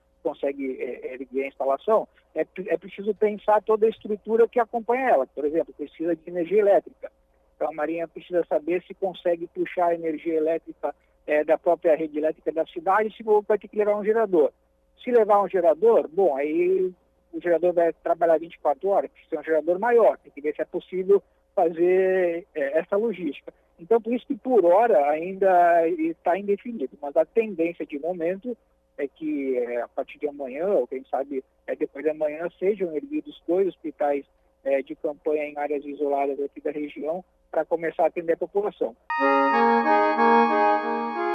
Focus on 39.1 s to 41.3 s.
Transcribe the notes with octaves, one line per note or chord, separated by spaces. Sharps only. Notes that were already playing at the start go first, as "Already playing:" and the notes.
Already playing: A#5 D#6
C#4 G#4
A#3 G#5 C#6
D#4 G#4 G#5 C#6
A#3 G#5 C#6
D#4 G#4
A#3
F4 G#4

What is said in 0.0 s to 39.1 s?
consegue é, erguer a instalação, é, é preciso pensar toda a estrutura que acompanha ela. Por exemplo, precisa de energia elétrica. Então a Marinha precisa saber se consegue puxar energia elétrica é, da própria rede elétrica da cidade, se vai ter que levar um gerador. Se levar um gerador, bom, aí o gerador vai trabalhar 24 horas, precisa ser um gerador maior, tem que ver se é possível fazer é, essa logística. Então, por isso que por hora ainda está indefinido, mas a tendência de momento é que é, a partir de amanhã, ou quem sabe é, depois de amanhã, sejam erguidos dois hospitais é, de campanha em áreas isoladas aqui da região para começar a atender a população.